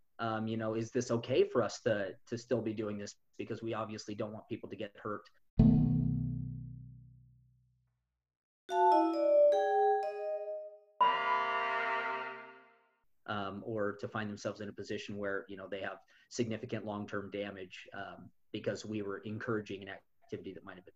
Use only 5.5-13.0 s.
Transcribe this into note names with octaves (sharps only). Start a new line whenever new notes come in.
B1 D#3 A3 B3
F#4 F5 A5
E4 D#5
D5
G#4 G5
D#5
C3 A#3 B5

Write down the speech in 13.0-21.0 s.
um, or to find themselves in a position where you know they have significant long term damage um, because we were encouraging an activity that might have been